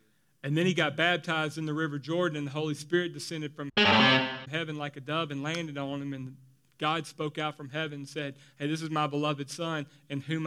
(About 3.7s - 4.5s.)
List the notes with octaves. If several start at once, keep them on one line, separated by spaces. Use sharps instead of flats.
G#3
G2
A2
C3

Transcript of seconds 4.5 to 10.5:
heaven like a dove and landed on him. And God spoke out from heaven and said, Hey, this is my beloved Son, in whom